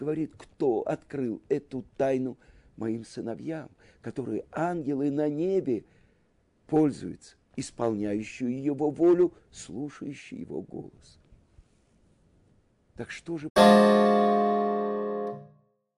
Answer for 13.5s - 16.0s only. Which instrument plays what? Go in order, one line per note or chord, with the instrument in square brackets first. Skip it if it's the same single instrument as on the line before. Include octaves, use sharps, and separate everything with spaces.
[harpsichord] F3 G#3 D4 F#4